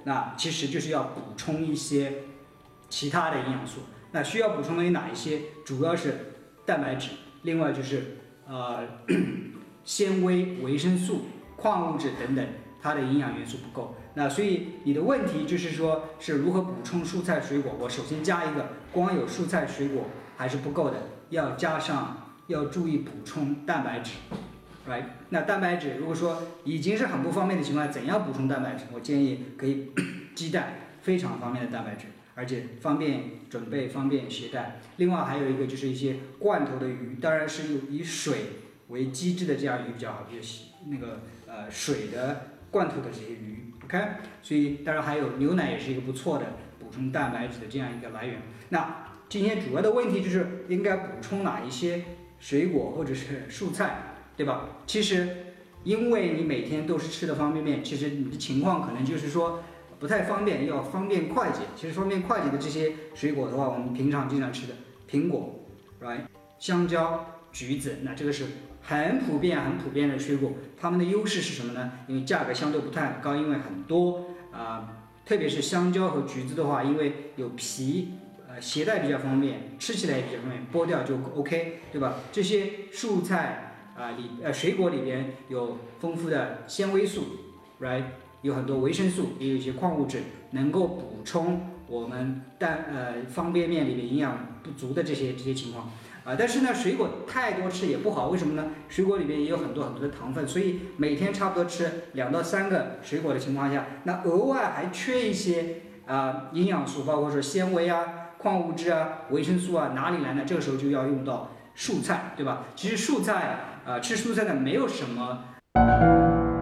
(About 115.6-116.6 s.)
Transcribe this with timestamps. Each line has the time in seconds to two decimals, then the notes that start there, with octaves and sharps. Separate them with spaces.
115.75 A#1 F#5
115.88 F#5
116.01 E3 F5